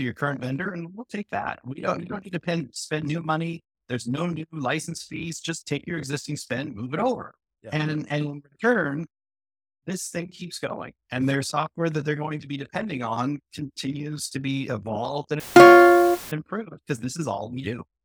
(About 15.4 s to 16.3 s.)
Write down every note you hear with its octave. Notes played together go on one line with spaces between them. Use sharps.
F4 C#5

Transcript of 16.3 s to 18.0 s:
improved because this is all we do.